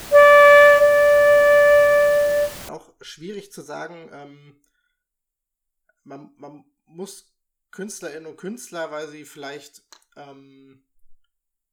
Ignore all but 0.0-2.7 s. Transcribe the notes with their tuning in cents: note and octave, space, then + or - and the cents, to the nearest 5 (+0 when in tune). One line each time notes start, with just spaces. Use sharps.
D5 -20
D5 -15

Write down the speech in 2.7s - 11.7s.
auch schwierig zu sagen, ähm, man, man muss Künstlerinnen und Künstler, weil sie vielleicht ähm,